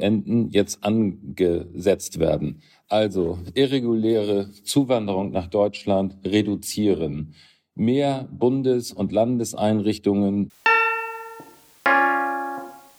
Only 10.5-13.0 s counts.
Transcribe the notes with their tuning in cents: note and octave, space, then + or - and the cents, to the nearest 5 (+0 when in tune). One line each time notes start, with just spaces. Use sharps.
A#4 -45 A5 +20
C#4 -10 F4 +0 D5 -10